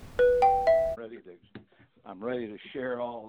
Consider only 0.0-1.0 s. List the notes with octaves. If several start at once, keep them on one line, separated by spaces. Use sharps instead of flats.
B4
G5
E5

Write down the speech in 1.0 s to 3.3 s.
ready to I'm ready to share all